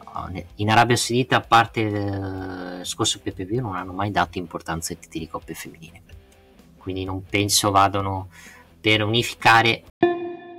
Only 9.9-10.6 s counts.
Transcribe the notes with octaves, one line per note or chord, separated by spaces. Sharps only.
F4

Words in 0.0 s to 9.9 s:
in Arabia Saudita, a parte il scorso PPV, non hanno mai dato importanza ai titoli di coppie femminili. Quindi non penso vadano per unificare